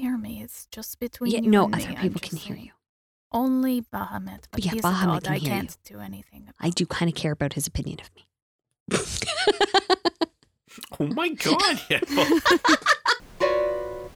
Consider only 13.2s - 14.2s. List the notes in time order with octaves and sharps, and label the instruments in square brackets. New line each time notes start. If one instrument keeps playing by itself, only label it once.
[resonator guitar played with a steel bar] F4 F#4 B4 C#5 D5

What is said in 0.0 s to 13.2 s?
hear me. It's just between Yeah, you no, and me. No other I'm people can hear you. Only Bahamut, but Yeah, he's Bahamut can I hear you. can't do anything. I do kind of care about his opinion of me. Oh my god! yeah.